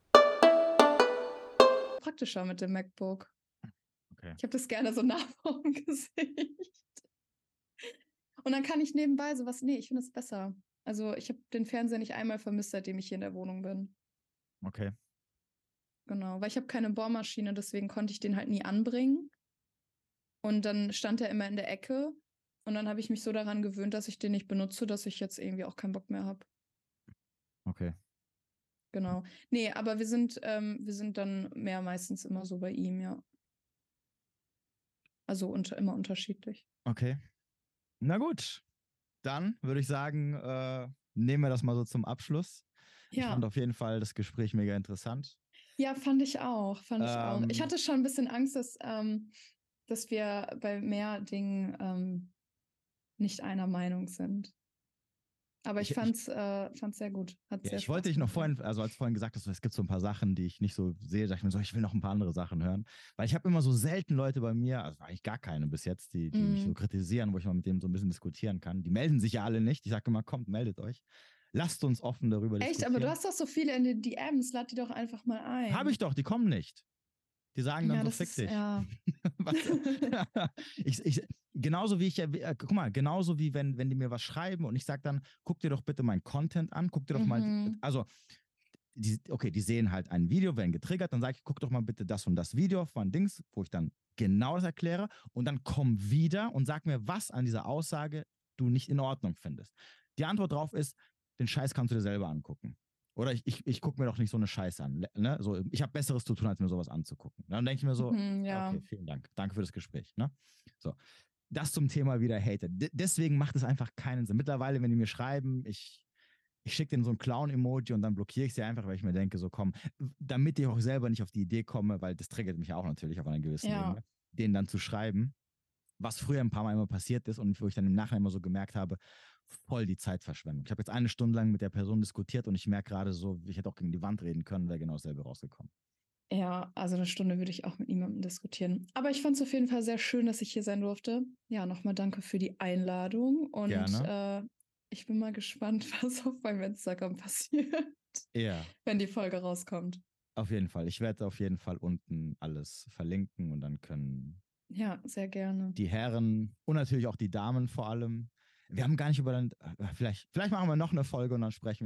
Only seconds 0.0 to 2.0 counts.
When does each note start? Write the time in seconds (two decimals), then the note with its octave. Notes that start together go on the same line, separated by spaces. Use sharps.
0.15 D5
0.43 E4
0.79 D4
1.00 B4
1.60 C5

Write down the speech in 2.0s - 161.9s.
praktischer mit dem MacBook. Okay. Ich habe das gerne so nah vor dem Gesicht. Und dann kann ich nebenbei sowas, nee, ich finde es besser. Also ich habe den Fernseher nicht einmal vermisst, seitdem ich hier in der Wohnung bin. Okay. Genau, weil ich habe keine Bohrmaschine, deswegen konnte ich den halt nie anbringen. Und dann stand er immer in der Ecke. Und dann habe ich mich so daran gewöhnt, dass ich den nicht benutze, dass ich jetzt irgendwie auch keinen Bock mehr habe. Okay. Genau. Nee, aber wir sind, ähm, wir sind dann mehr meistens immer so bei ihm, ja. Also unter, immer unterschiedlich. Okay. Na gut. Dann würde ich sagen, äh, nehmen wir das mal so zum Abschluss. Ja. Ich fand auf jeden Fall das Gespräch mega interessant. Ja, fand ich auch. Fand ich auch. Ich ähm. hatte schon ein bisschen Angst, dass, ähm, dass wir bei mehr Dingen ähm, nicht einer Meinung sind. Aber ich, ich fand's, äh, fand's sehr gut. Hat ja, sehr ich wollte dich noch vorhin, also als vorhin gesagt hast, es gibt so ein paar Sachen, die ich nicht so sehe, sag ich mir so, ich will noch ein paar andere Sachen hören. Weil ich habe immer so selten Leute bei mir, also eigentlich gar keine bis jetzt, die, die mm. mich so mhm. kritisieren, wo ich mal mit dem so ein bisschen diskutieren kann. Die melden sich ja alle nicht. Ich sage immer, kommt, meldet euch. Lasst uns offen darüber Echt, diskutieren. Echt, aber du hast doch so viele in den DMs, lad die doch einfach mal ein. Habe ich doch, die kommen nicht. Die sagen dann ja, so, fick ist, dich. Ja. ich, ich, genauso wie ich, äh, guck mal, genauso wie wenn, wenn die mir was schreiben und ich sage dann, guck dir doch bitte meinen Content an, guck dir doch mhm. mal, also, die, okay, die sehen halt ein Video, werden getriggert, dann sage ich, guck doch mal bitte das und das Video von Dings, wo ich dann genau das erkläre und dann komm wieder und sag mir, was an dieser Aussage du nicht in Ordnung findest. Die Antwort darauf ist, den Scheiß kannst du dir selber angucken. Oder ich, ich, ich gucke mir doch nicht so eine Scheiße an. Ne? So, ich habe Besseres zu tun, als mir sowas anzugucken. Dann denke ich mir so, mhm, ja. okay, vielen Dank. Danke für das Gespräch. Ne? So. Das zum Thema wieder Hater. D deswegen macht es einfach keinen Sinn. Mittlerweile, wenn die mir schreiben, ich, ich schicke denen so ein Clown-Emoji und dann blockiere ich sie einfach, weil ich mir denke, so komm, damit ich auch selber nicht auf die Idee komme, weil das triggert mich auch natürlich auf einer gewissen ja. Ebene, denen dann zu schreiben, was früher ein paar Mal immer passiert ist und wo ich dann im Nachhinein immer so gemerkt habe, voll die Zeitverschwendung. Ich habe jetzt eine Stunde lang mit der Person diskutiert und ich merke gerade so, ich hätte auch gegen die Wand reden können, wäre genau dasselbe rausgekommen. Ja, also eine Stunde würde ich auch mit niemandem diskutieren. Aber ich fand es auf jeden Fall sehr schön, dass ich hier sein durfte. Ja, nochmal danke für die Einladung und äh, ich bin mal gespannt, was auf meinem Instagram passiert. Ja. Wenn die Folge rauskommt. Auf jeden Fall. Ich werde auf jeden Fall unten alles verlinken und dann können ja, sehr gerne. Die Herren und natürlich auch die Damen vor allem wir haben gar nicht über dann, äh, vielleicht, vielleicht machen wir noch eine Folge und dann sprechen